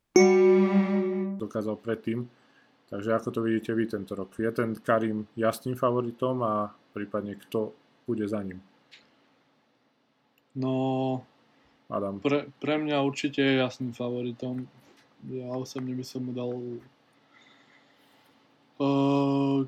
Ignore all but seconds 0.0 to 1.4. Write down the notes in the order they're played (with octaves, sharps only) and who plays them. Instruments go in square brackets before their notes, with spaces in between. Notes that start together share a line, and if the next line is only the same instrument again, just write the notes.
[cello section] G3 [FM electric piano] F#4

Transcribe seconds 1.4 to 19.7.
dokázal predtým. Takže ako to vidíte vy tento rok? Je ten Karim jasným favoritom a prípadne kto bude za ním? No, Adam. Pre, pre mňa určite je jasným favoritom. Ja osobne by som mu dal... Uh,